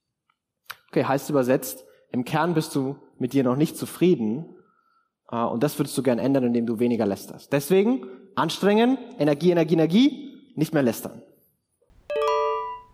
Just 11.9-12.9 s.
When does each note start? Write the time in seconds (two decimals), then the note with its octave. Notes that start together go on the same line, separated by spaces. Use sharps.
12.10 D5
12.16 A4
12.22 D6
12.28 B5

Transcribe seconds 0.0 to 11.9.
Okay, heißt übersetzt, im Kern bist du mit dir noch nicht zufrieden äh, und das würdest du gern ändern, indem du weniger lästerst. Deswegen anstrengen, Energie, Energie, Energie, nicht mehr lästern.